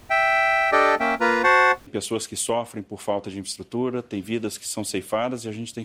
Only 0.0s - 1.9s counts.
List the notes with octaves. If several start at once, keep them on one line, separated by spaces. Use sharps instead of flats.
E5 G5
D4 G4 A4 D5 D#5 G5
A#3 C#4 E5 G5
A#3 F4 B4 A#5
F#4 C5 F#5 A5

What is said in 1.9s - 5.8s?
pessoas que sofrem por falta de infraestrutura, tem vidas que são ceifadas e a gente tem